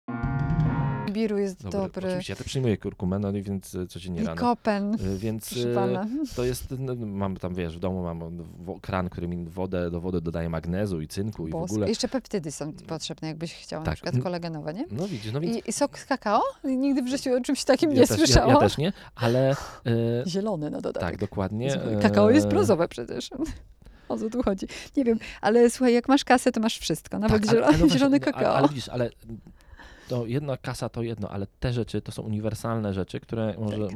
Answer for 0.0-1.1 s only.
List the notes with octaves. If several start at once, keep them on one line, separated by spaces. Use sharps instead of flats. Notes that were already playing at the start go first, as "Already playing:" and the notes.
A#2
C#3
C#3
D#3
C#3
A#2
G#2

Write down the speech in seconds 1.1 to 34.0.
imbiru jest dobry. dobry. Oczywiście, ja też przyjmuję kurkumę, no i więc e, codziennie I rano. kopen, Więc to jest, no, mam tam, wiesz, w domu mam kran, który mi wodę, do wody dodaje magnezu i cynku i w Bosk. ogóle. Jeszcze peptydy są potrzebne, jakbyś chciała, na Tak. przykład kolagenowe, nie? No widzisz, no więc I, I sok z kakao? Nigdy w życiu o czymś takim ja nie też, ja, słyszałam. ja też nie, ale Zielony na dodatek. tak, dokładnie. Kakao jest brązowe przecież. O co tu chodzi? Nie wiem, ale słuchaj, jak masz kasę, to masz wszystko, nawet Tak, ale- zielony, ale no zielony no, ale- kakao. Ale widzisz, ale to jedna kasa to jedno, ale te rzeczy to są uniwersalne rzeczy, które może, Tak.